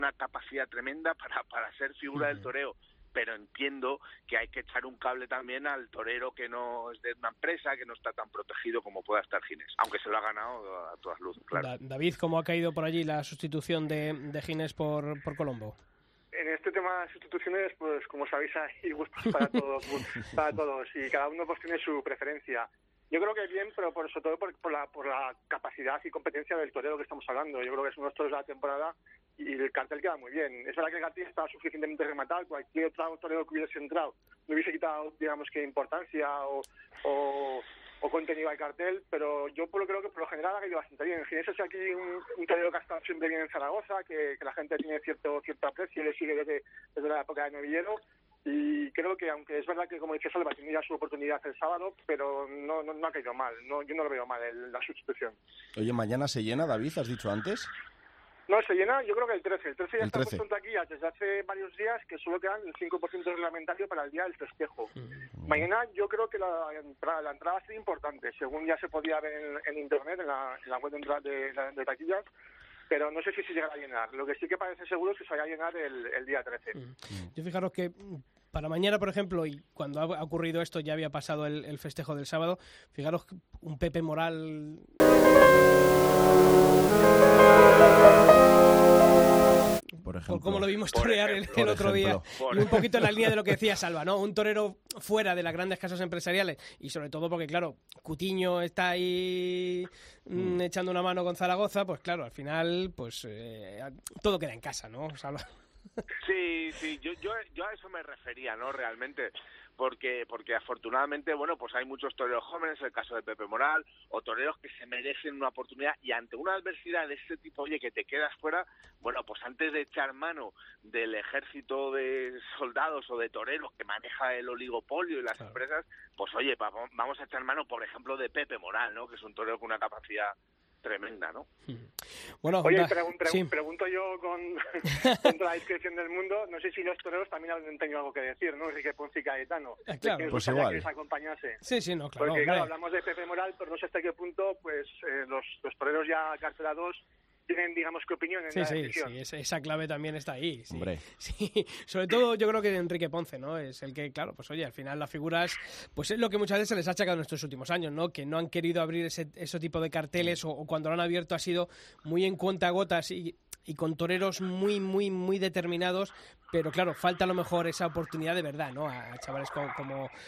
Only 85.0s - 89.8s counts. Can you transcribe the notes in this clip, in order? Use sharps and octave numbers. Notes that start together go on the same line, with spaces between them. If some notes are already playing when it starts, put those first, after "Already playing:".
Already playing: D#3 G3 B3 D#4 G#4 C5 C#5
C5
C#5
F#2 D3 F#3 C5
A2 E3 G#3
C5
C#5
C5
B4
E5
D5
D#5
F3 G#3 C4 D#5
E5